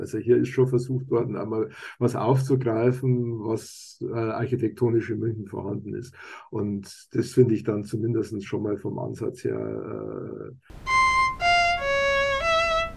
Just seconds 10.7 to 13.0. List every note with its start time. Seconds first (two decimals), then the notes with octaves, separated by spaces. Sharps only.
10.88 C6
11.42 F5
11.80 C#5
12.43 E5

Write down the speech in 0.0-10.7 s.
Also hier ist schon versucht worden, einmal was aufzugreifen, was äh, architektonisch in München vorhanden ist. Und das finde ich dann zumindest schon mal vom Ansatz her